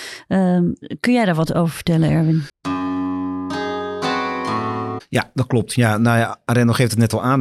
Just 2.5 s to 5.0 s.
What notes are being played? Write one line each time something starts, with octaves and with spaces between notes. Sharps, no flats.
F#2
D#4 G#4
C4 F#4 B4 C#5 D#5 A5
A2 C6